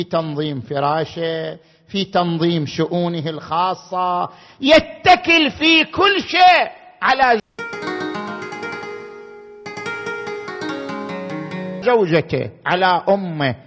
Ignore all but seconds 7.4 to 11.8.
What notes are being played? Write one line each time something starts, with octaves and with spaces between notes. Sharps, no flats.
A#4
G#4
D#4 F#4
D#4
G#3
A#3
G#4
G#4
A#4
G#4
G#4
G#4
G#4
A#4
A#4
G#4
F#4
D#4
C#4
G#3
F#3
D#3
F#3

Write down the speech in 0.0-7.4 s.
تنظيم فراشه في تنظيم شؤونه الخاصة. يتكل في كل شيء على